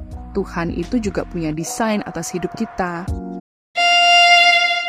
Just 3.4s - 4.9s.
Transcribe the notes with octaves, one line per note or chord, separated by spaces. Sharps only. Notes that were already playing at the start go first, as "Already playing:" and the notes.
F5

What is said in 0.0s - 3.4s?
Tuhan itu juga punya desain atas hidup kita.